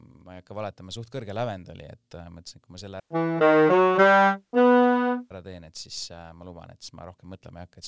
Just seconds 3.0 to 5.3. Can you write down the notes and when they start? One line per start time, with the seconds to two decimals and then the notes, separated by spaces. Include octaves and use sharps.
3.13 E3
3.40 D#3
3.69 F#3
3.98 G3
4.54 B3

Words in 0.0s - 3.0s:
ma ei hakka valetama, suht kõrge lävend oli, et uh, mõtlesin, et kui ma selle